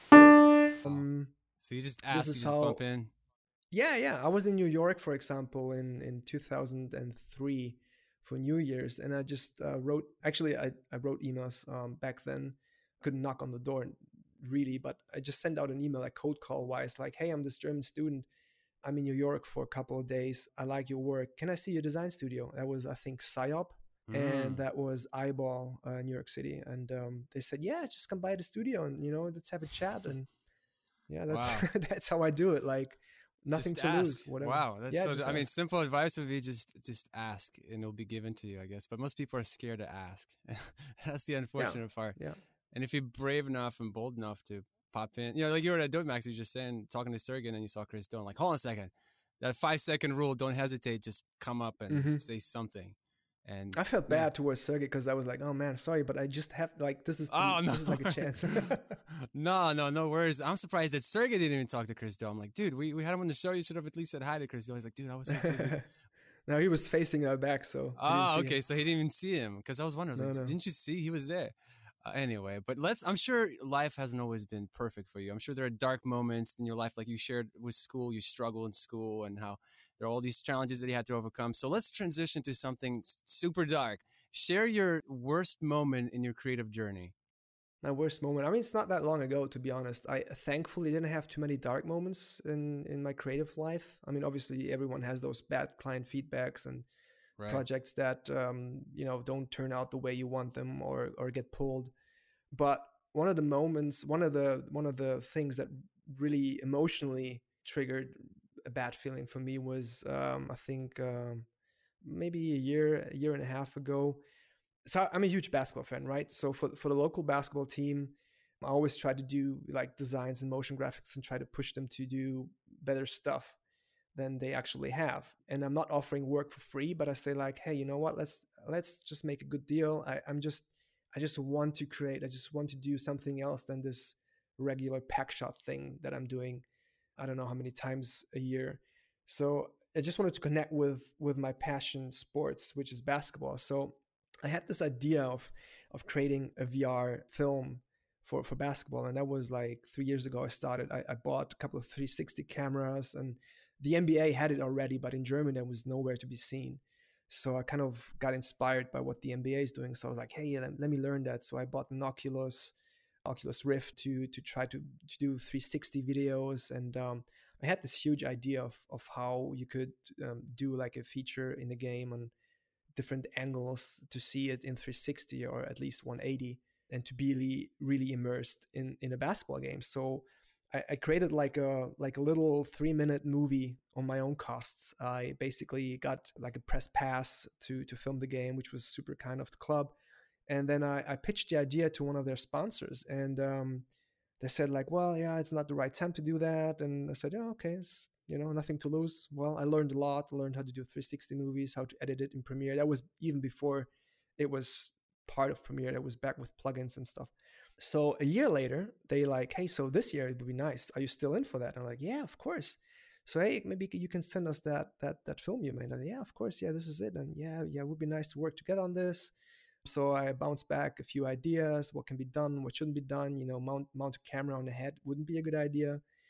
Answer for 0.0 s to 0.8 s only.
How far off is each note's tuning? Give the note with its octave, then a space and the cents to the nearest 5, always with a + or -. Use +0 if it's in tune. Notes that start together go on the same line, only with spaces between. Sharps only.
D4 +10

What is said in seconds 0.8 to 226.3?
Um, so you just ask, you just how, bump in. Yeah, yeah. I was in New York, for example, in in 2003 for New Year's, and I just uh, wrote. Actually, I I wrote emails um, back then. Couldn't knock on the door really, but I just sent out an email, like code call wise, like, "Hey, I'm this German student. I'm in New York for a couple of days. I like your work. Can I see your design studio?" That was, I think, Psyop Mm. and that was Eyeball, uh, New York City. And um, they said, "Yeah, just come by the studio and you know let's have a chat." And yeah, that's wow. that's how I do it. Like nothing just to ask. lose. Whatever. Wow, that's yeah, so. I ask. mean, simple advice would be just just ask, and it'll be given to you, I guess. But most people are scared to ask. that's the unfortunate yeah. part. Yeah. And if you're brave enough and bold enough to pop in, you know, like you were at Adobe Max, you were just saying, talking to Sergey, and then you saw Chris doing like, hold on a second, that five second rule, don't hesitate, just come up and mm-hmm. say something. And I felt bad yeah. towards Sergey because I was like, "Oh man, sorry, but I just have like this is the, oh, no. this is like a chance." no, no, no worries. I'm surprised that Sergey didn't even talk to Chris Do. I'm like, dude, we, we had him on the show. You should have at least said hi to Chris Do. He's like, dude, I was so busy. no, he was facing our back, so. Oh, okay. Him. So he didn't even see him because I was wondering. I was no, like, no. didn't you see he was there? Uh, anyway, but let's. I'm sure life hasn't always been perfect for you. I'm sure there are dark moments in your life, like you shared with school. You struggle in school, and how there are all these challenges that you had to overcome. So let's transition to something super dark. Share your worst moment in your creative journey. my worst moment. I mean, it's not that long ago, to be honest. I thankfully didn't have too many dark moments in in my creative life. I mean, obviously, everyone has those bad client feedbacks and right. projects that um, you know don't turn out the way you want them or or get pulled. But one of the moments, one of the one of the things that really emotionally triggered a bad feeling for me was, um, I think, um, maybe a year, a year and a half ago so I'm a huge basketball fan, right? So for for the local basketball team, I always try to do like designs and motion graphics and try to push them to do better stuff than they actually have. And I'm not offering work for free, but I say like, hey, you know what? Let's let's just make a good deal. I, I'm just I just want to create. I just want to do something else than this regular pack shot thing that I'm doing. I don't know how many times a year. So I just wanted to connect with with my passion sports, which is basketball. So I had this idea of of creating a VR film for for basketball, and that was like three years ago. I started. I, I bought a couple of 360 cameras, and the NBA had it already, but in Germany it was nowhere to be seen. So I kind of got inspired by what the NBA is doing. So I was like, hey, let, let me learn that. So I bought an Oculus, Oculus Rift to to try to, to do 360 videos, and um, I had this huge idea of of how you could um, do like a feature in the game on different angles to see it in 360 or at least 180 and to be really, really immersed in in a basketball game so I, created like a like a little three minute movie on my own costs. I basically got like a press pass to to film the game which was super kind of the club. And then i, I pitched the idea to one of their sponsors and um, they said like well yeah it's not the right time to do that. And i said yeah okay it's you know nothing to lose. Well i learned a lot. I learned how to do 360 movies how to edit it in premiere. That was even before it was part of premiere that was back with plugins and stuff. So a year later they like hey so this year it would be nice. Are you still in for that? And i'm like yeah of course. So hey maybe you can send us that that that film you made. And yeah of course. Yeah this is it. And yeah yeah it would be nice to work together on this. So I bounced back a few ideas, what can be done, what shouldn't be done. You know, mount mount a camera on the head wouldn't be a good idea